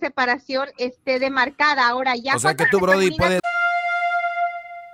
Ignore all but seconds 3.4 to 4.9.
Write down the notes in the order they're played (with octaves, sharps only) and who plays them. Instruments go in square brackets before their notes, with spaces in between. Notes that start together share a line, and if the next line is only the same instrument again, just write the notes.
[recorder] F5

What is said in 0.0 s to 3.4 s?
separación esté demarcada. Ahora ya. O sea que tú, se Brody, puedes,